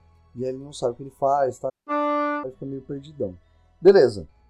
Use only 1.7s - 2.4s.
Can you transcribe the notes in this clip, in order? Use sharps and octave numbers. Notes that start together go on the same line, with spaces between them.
D4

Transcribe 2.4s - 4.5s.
ele fica meio perdidão. Beleza,